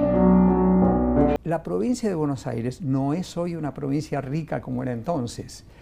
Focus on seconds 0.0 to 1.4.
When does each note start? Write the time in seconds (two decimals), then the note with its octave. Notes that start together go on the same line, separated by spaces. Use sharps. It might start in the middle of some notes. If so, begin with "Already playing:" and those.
Already playing: B1 D4
0.14 F#3
0.48 F#3
0.82 B1
1.16 D3